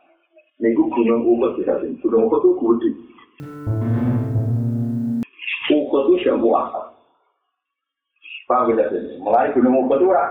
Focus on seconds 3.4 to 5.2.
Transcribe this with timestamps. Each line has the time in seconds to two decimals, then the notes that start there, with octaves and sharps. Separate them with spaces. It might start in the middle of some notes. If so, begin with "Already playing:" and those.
Already playing: D3
3.67 A2
3.81 A#2
3.94 B2
4.06 A2 C3
4.35 A2
4.44 A#2